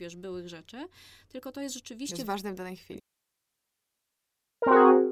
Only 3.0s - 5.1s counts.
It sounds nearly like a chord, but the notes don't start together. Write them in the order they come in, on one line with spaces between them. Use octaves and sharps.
A#4 C4 F#4 G#4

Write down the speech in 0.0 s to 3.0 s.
wiesz, byłych rzeczy, tylko to jest rzeczywiście... To jest ważne w danej chwili.